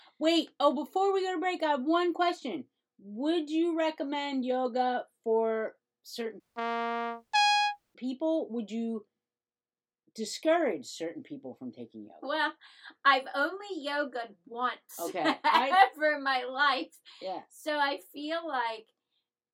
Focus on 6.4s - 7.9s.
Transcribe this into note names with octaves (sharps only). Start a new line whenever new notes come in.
A#3
G#5